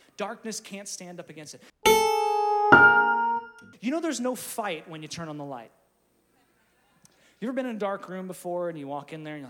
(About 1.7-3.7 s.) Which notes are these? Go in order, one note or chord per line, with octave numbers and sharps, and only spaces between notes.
G#4 A4
A#3 A#4 F6